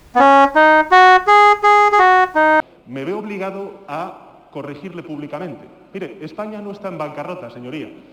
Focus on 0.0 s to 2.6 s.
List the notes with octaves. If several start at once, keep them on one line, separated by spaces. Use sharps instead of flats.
B3
C#4
D#4
F#4
G#4
G#4
G#4
F#4
D#4